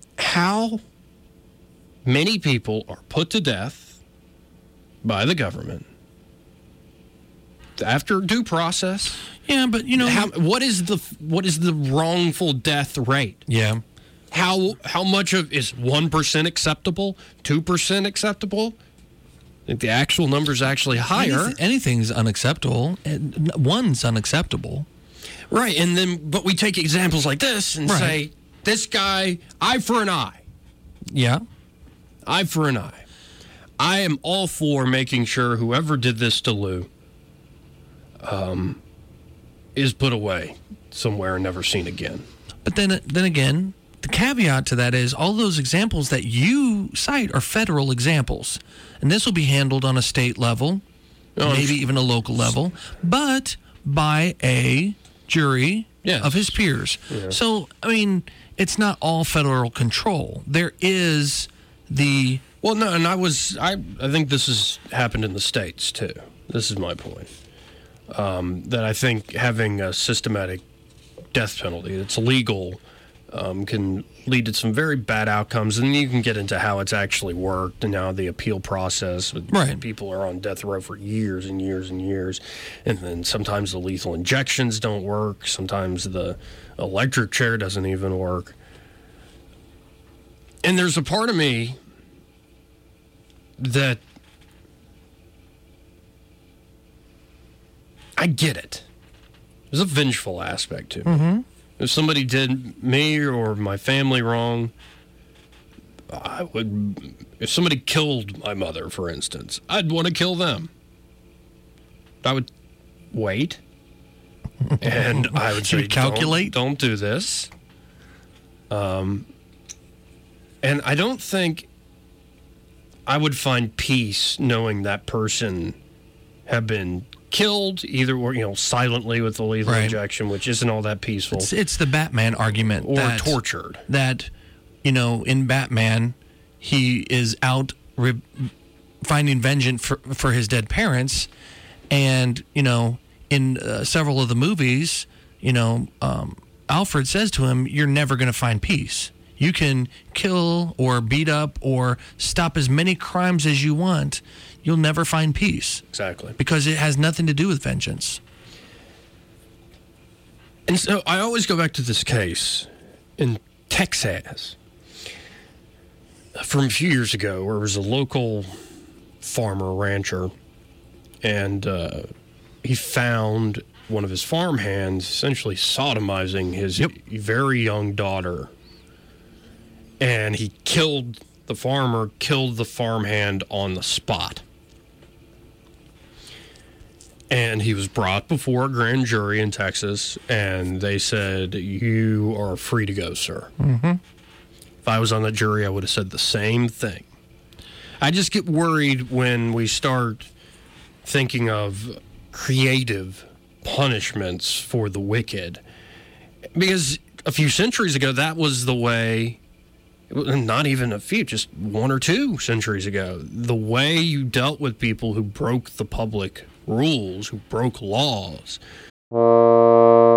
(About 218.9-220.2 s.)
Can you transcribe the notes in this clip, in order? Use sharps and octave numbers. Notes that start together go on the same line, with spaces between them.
A#2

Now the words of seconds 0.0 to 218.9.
how many people are put to death by the government after due process Yeah, but you know, how, what is the what is the wrongful death rate? yeah, How how much of is one percent acceptable? Two percent acceptable? I think the actual number is actually higher, Anyth- anything's unacceptable. One's unacceptable. right? And then, but we take examples like this and Right. say, this guy, eye for an eye, Yeah, eye for an eye. I am all for making sure whoever did this to Lou, um, is put away somewhere and never seen again. But then, then again, the caveat to that is all those examples that you cite are federal examples, and this will be handled on a state level, Oh, maybe even a local level, but by a jury of his peers. So, I mean, it's not all federal control. There is the Well, no, and I was I I think this has happened in the states too. This is my point. Um, that I think having a systematic death penalty that's legal um, can lead to some very bad outcomes, and you can get into how it's actually worked and how the appeal process. Right. People are on death row for years and years and years, and then sometimes the lethal injections don't work. Sometimes the electric chair doesn't even work. And there's a part of me that I get it. There's a vengeful aspect to it. If somebody did me or my family wrong, I would. If somebody killed my mother, for instance, I'd want to kill them. I would wait, and I would say, calculate? Don't, don't do this. Um, and I don't think I would find peace knowing that person had been killed either or you know silently with the lethal Right. injection, which isn't all that peaceful, it's, it's the Batman argument or that, tortured. that you know in Batman he is out re- finding vengeance for, for his dead parents and you know in uh, several of the movies you know um, Alfred says to him you're never going to find peace you can kill or beat up or stop as many crimes as you want you'll never find peace Exactly. because it has nothing to do with vengeance And so I always go back to this case in Texas from a few years ago where it was a local farmer, rancher, and uh, he found one of his farm hands essentially sodomizing his Yep. very young daughter. And he killed the farmer, killed the farmhand on the spot. And he was brought before a grand jury in Texas, and they said, You are free to go, sir. Mm-hmm. If I was on that jury, I would have said the same thing. I just get worried when we start thinking of creative punishments for the wicked. Because a few centuries ago, that was the way, not even a few, just one or two centuries ago, the way you dealt with people who broke the public rules, who broke laws,